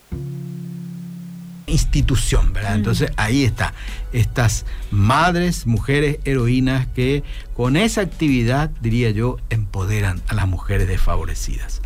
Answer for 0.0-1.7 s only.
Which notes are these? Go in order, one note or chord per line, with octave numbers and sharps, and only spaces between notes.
C#3 F3